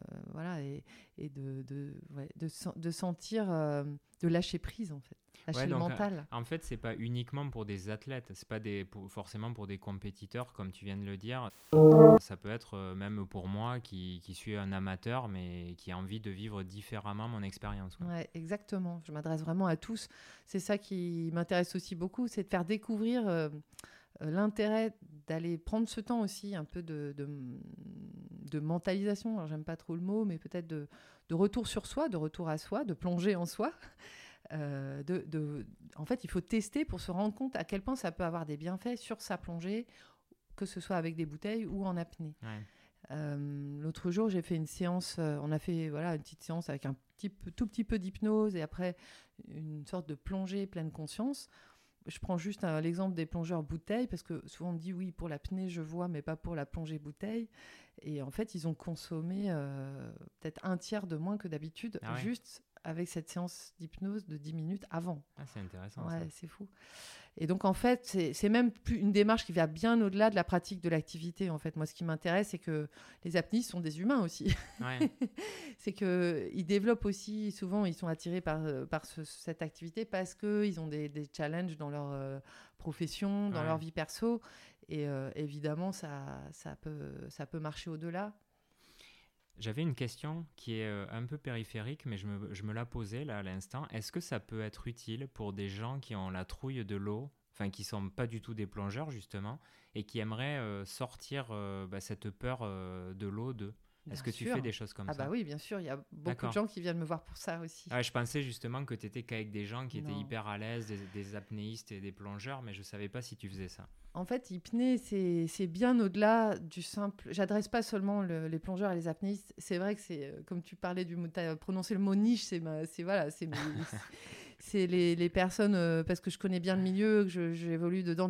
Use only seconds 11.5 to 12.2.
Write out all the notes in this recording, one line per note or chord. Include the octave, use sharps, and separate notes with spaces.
D#3
A3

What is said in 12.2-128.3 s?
Ça peut être même pour moi qui, qui suis un amateur, mais qui a envie de vivre différemment mon expérience. Ouais, exactement. Je m'adresse vraiment à tous. C'est ça qui m'intéresse aussi beaucoup, c'est de faire découvrir euh, l'intérêt d'aller prendre ce temps aussi, un peu de, de, mentalisation, alors j'aime pas trop le mot, mais peut-être de, de, retour sur soi, de retour à soi, de plonger en soi. Euh, de, en fait, il faut tester pour se rendre compte à quel point ça peut avoir des bienfaits sur sa plongée, que ce soit avec des bouteilles ou en apnée. Euh, l'autre jour, j'ai fait une séance, on a fait voilà, une petite séance avec un petit, tout petit peu d'hypnose et après une sorte de plongée pleine conscience je prends juste l'exemple des plongeurs bouteilles, parce que souvent on dit oui, pour l'apnée, je vois, mais pas pour la plongée bouteille. Et en fait, ils ont consommé euh, peut-être un tiers de moins que d'habitude, ah juste avec cette séance d'hypnose de 10 minutes avant. Ah, c'est intéressant. Ouais, c'est fou. Et donc, en fait, c'est même plus une démarche qui va bien au-delà de la pratique de l'activité. En fait, moi, ce qui m'intéresse, c'est que les apnistes sont des humains aussi. Ouais. c'est qu'ils développent aussi, souvent, ils sont attirés par, par cette activité parce qu'ils ont des, des, challenges dans leur euh, profession, dans leur vie perso. Et euh, évidemment, ça, ça, peut, ça peut marcher au-delà. J'avais une question qui est euh, un peu périphérique, mais je me, je me la posais là à l'instant. Est-ce que ça peut être utile pour des gens qui ont la trouille de l'eau, enfin qui sont pas du tout des plongeurs justement, et qui aimeraient euh, sortir euh, bah, cette peur de l'eau d'eux? Est-ce que tu fais des choses comme ah ça? Ah bah oui, bien sûr, il y a beaucoup de gens qui viennent me voir pour ça aussi. Ah, je pensais justement que tu étais qu'avec des gens qui étaient hyper à l'aise, des, apnéistes et des plongeurs, mais je savais pas si tu faisais ça. En fait, hypnée, c'est bien au-delà du simple. J'adresse pas seulement les plongeurs et les apnéistes. C'est vrai que c'est, euh, comme tu parlais du mot, as prononcé le mot niche, c'est voilà, c'est les, les, personnes, euh, parce que je connais bien le milieu, que j'évolue dedans